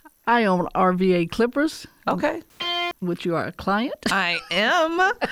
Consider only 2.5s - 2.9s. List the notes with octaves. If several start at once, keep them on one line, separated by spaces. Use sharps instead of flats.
F4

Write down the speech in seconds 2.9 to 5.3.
which you are a client, I am.